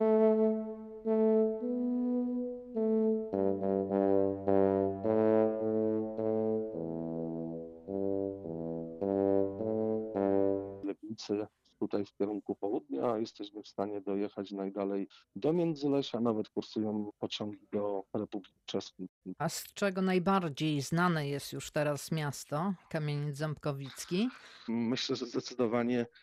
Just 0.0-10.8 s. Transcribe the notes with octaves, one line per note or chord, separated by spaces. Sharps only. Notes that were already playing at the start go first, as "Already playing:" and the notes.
Already playing: A3
A3
B3
A3
G2
G2
G2
G2
A2
A2
A2
E2
G2
E2
G2
A2
G2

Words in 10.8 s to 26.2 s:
Legnicy, tutaj w kierunku południa. Jesteśmy w stanie dojechać najdalej do Międzylesia, nawet kursują pociągi do Republiki Czeskiej. A z czego najbardziej znane jest już teraz miasto, Kamieniec Ząbkowicki? Myślę, że zdecydowanie